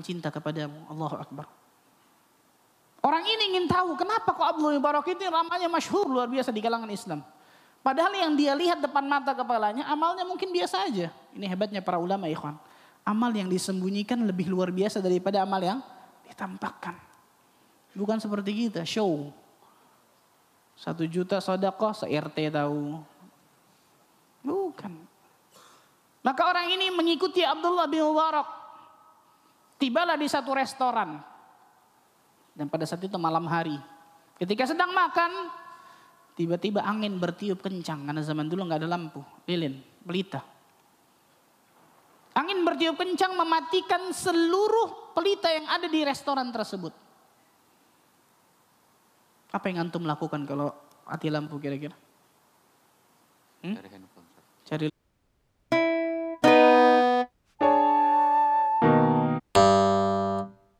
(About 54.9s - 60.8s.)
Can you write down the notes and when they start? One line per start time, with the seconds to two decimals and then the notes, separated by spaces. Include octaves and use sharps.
55.72 E4
56.44 B3 D#4 B4
57.61 D4 G#4 C#5 A5
58.82 B2 D#3 A#3
59.55 G2